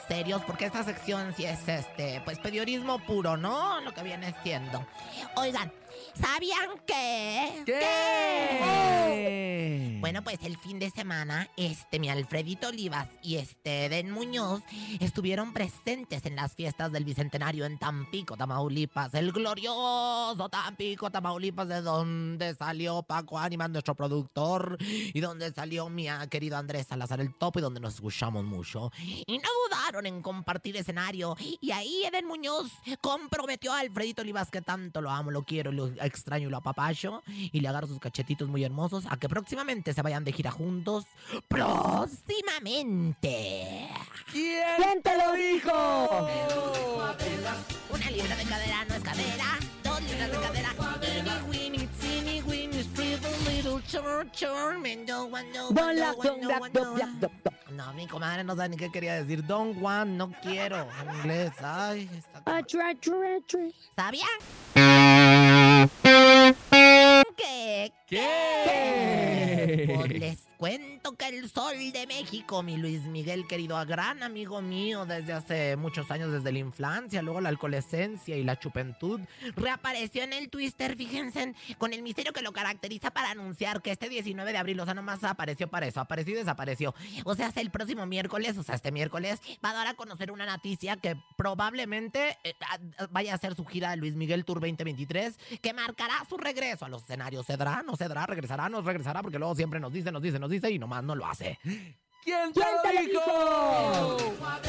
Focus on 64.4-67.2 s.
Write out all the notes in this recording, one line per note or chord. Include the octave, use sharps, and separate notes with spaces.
C#3
C4
C#4